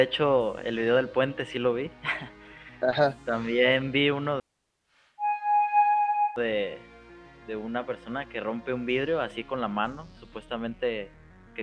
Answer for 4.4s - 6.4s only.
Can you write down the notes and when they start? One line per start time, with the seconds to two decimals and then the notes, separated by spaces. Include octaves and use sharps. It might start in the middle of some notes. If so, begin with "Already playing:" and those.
5.20 G#5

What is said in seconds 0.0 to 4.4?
hecho, el video del puente sí lo vi. También vi uno